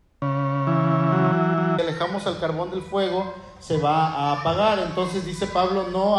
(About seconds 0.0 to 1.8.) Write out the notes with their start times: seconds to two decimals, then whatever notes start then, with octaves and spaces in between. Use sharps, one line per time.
0.22 C#3
0.67 E3
1.12 F#3
1.58 F#3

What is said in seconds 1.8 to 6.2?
alejamos al carbón del fuego, se va a apagar. Entonces dice Pablo, no